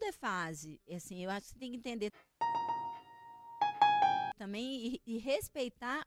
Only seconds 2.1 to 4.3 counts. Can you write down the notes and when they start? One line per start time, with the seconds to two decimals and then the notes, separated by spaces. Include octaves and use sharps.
2.41 A#5
2.55 A#5
2.69 A#5
3.61 G#5
3.81 G#5
4.02 G5